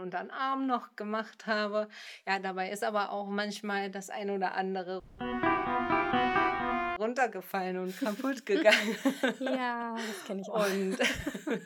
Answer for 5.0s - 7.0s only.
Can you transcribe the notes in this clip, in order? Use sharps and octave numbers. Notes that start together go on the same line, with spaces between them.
B3 F#4
E4 G4
B3 F4
E4 G4
B3 F#4
E4 G4
B3 F4